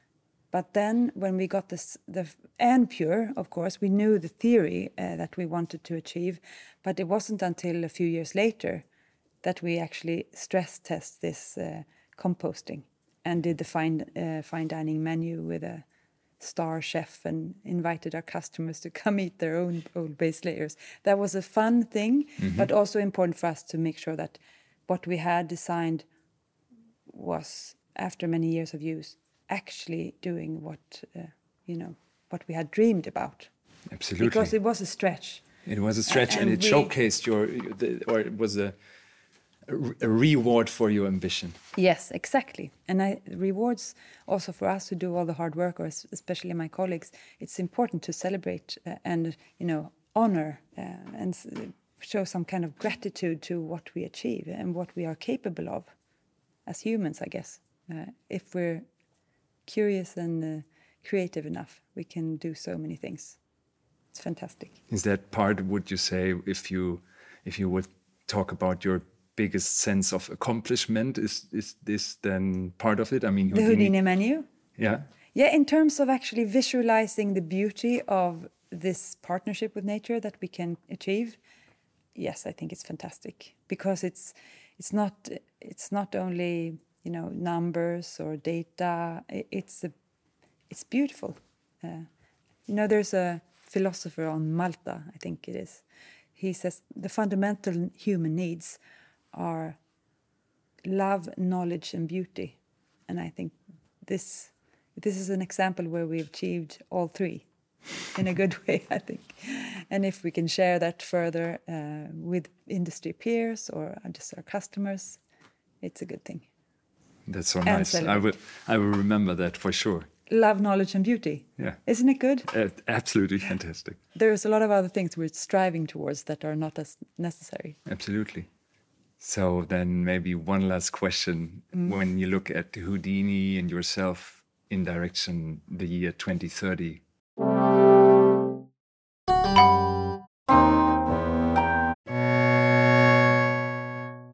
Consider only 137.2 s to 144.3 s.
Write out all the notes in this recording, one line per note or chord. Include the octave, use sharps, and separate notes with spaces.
C3 G3 A3 G4
D1 F#4
G3
F#2 F#5 B5
D#2 C4 D#4
E2 B3
G5 A#5
B2 C#5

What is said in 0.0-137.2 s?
But then, when we got this, the and pure, of course, we knew the theory uh, that we wanted to achieve, but it wasn't until a few years later that we actually stress test this uh, composting and did the fine uh, fine dining menu with a star chef and invited our customers to come eat their own old base layers. That was a fun thing, but also important for us to make sure that what we had designed was after many years of use actually doing what uh, you know what we had dreamed about Absolutely. because it was a stretch It was a stretch, and, and it we- showcased your, the, or it was a, a reward for your ambition. yes exactly and i rewards also for us who do all the hard work or especially my colleagues it's important to celebrate uh, and you know honor uh, and show some kind of gratitude to what we achieve and what we are capable of as humans i guess uh, if we're curious and uh, creative enough we can do so many things it's fantastic Is that part? Would you say if you if you would talk about your biggest sense of accomplishment? Is is this then part of it? I mean, the Houdini menu. Yeah. Yeah, in terms of actually visualizing the beauty of this partnership with nature that we can achieve, yes, I think it's fantastic because it's it's not it's not only you know numbers or data. It's a it's beautiful. Uh, you know, there's a philosopher on Malta, I think it is. He says the fundamental human needs are love, knowledge, and beauty, and I think this this is an example where we've achieved all three in a good way, I think. And if we can share that further uh, with industry peers or just our customers, it's a good thing. That's so And nice. I will I will remember that for sure. Love, knowledge, and beauty. Yeah. Isn't it good? Uh, absolutely fantastic. There's a lot of other things we're striving towards that are not as necessary. Absolutely. So then maybe one last question. Mm. When you look at Houdini and yourself in direction the year 2030